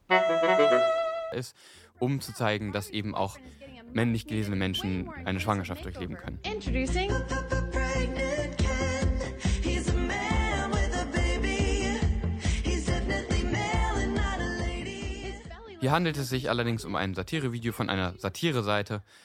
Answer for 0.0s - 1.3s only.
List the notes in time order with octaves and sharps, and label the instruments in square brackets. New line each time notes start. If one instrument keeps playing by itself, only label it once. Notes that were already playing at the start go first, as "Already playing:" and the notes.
[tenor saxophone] F#3 [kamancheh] E5
[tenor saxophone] E3
E3
F#3
D3
B2